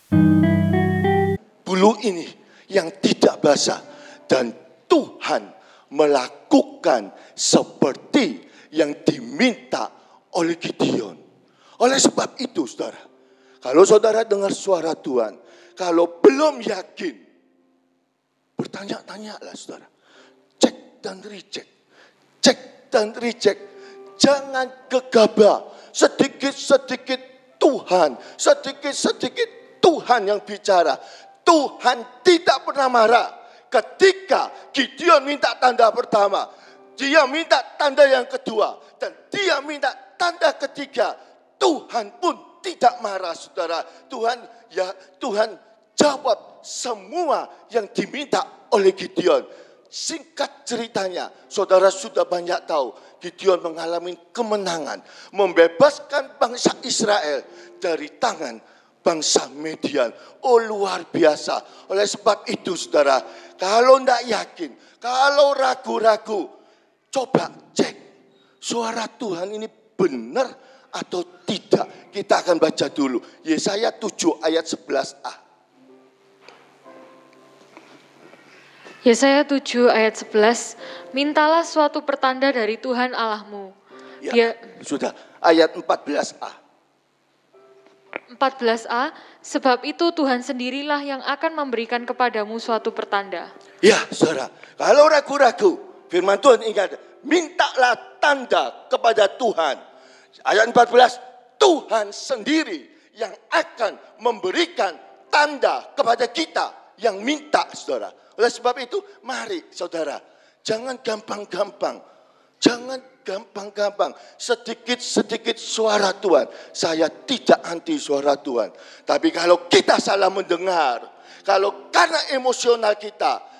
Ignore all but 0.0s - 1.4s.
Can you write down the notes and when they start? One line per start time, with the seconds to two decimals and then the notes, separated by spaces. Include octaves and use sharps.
0.12 G2 E3 D#4
0.43 E4
0.73 F#4
1.04 G4